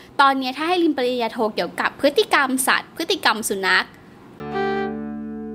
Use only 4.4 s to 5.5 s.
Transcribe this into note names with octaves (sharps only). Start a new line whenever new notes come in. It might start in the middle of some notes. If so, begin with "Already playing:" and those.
Already playing: D2 D3
G4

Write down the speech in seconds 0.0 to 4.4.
ตอนเนี้ยถ้าให้เรียนปริญญาโทเกี่ยวกับพฤติกรรมสัตว์ พฤติกรรมสุนัข